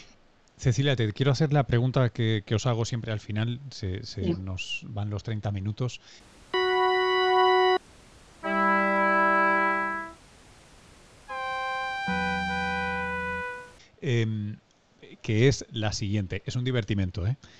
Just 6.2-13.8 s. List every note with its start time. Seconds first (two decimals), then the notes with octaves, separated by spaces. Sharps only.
6.54 F#4 B5
8.44 G3 E4
11.30 C5 G5
12.08 E2 F#3 B4
12.50 B4